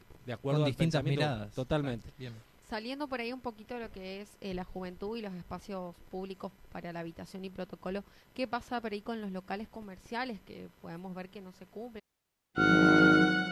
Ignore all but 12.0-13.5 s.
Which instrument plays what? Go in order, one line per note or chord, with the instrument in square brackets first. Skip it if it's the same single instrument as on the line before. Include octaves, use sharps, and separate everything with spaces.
[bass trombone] G#1 [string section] F3 F#3 [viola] F#5 [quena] F6